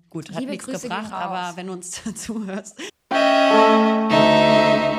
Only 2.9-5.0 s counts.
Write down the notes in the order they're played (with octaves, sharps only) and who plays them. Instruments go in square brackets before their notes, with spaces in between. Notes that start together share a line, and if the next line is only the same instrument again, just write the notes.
[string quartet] C#4 D#5 E5 [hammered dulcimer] G5
[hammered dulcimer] A3 A4
[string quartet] D2 D#4 E5